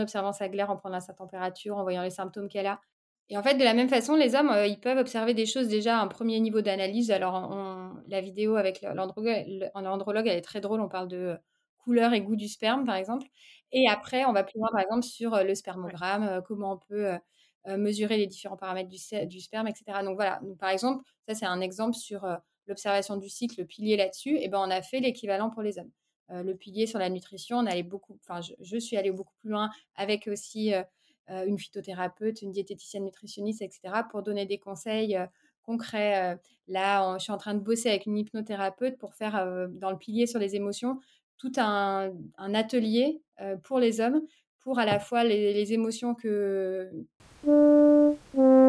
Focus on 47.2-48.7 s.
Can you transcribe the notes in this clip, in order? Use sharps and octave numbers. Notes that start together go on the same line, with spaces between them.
D4
C4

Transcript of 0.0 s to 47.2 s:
observant sa glaire, en prenant sa température, en voyant les symptômes qu'elle a, et en fait, de la même façon, les hommes, euh, ils peuvent observer des choses déjà à un premier niveau d'analyse. Alors, la vidéo avec l'andrologue, elle est très drôle. On parle de couleur et goût du sperme, par exemple. Et après, on va plus loin, par exemple, sur euh, le spermogramme, euh, comment on peut mesurer les différents paramètres du, du, sperme, etc. Donc voilà, donc, par exemple, ça c'est un exemple sur l'observation du cycle, le pilier là-dessus. Et ben, on a fait l'équivalent pour les hommes. le pilier sur la nutrition, on allait beaucoup, enfin, je, je, suis allée beaucoup plus loin avec aussi euh, une phytothérapeute, une diététicienne nutritionniste, etc., pour donner des conseils euh, concrets. Euh, là, je suis en train de bosser avec une hypnothérapeute pour faire, dans le pilier sur les émotions, tout un, atelier pour les hommes, pour à la fois les, émotions que,